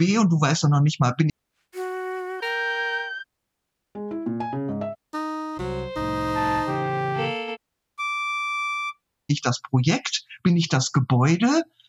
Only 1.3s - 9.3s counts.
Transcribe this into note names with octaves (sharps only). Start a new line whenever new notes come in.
F#4
A#4 G5 G6
G#3
E4
A#2
G#5
C#3
G#2
E5
D#4
C2 F#3 C5
C2 A2 D#4
A5
C#3 E3 G4
A#3 A4
D6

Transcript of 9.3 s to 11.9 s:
ich das Projekt, bin ich das Gebäude,